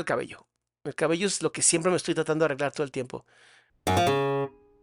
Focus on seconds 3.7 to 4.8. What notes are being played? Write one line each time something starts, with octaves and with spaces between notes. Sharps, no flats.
F#2
F3
C#3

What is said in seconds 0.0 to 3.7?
el cabello. El cabello es lo que siempre me estoy tratando de arreglar todo el tiempo.